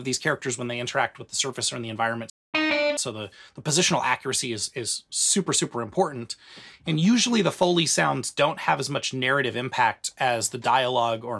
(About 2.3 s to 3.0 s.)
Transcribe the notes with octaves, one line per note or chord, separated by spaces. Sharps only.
D#4
D4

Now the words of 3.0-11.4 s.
So the, the positional accuracy is is super super important. And usually the foley sounds don't have as much narrative impact as the dialogue or